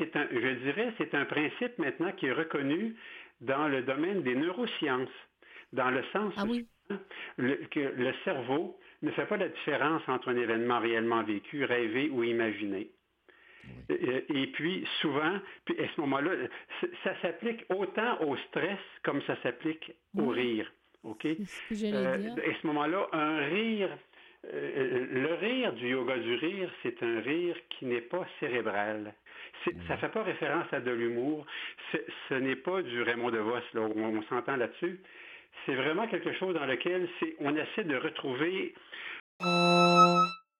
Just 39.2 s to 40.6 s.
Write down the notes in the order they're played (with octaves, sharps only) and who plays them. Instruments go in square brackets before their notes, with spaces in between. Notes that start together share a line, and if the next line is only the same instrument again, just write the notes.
[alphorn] F3 [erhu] E6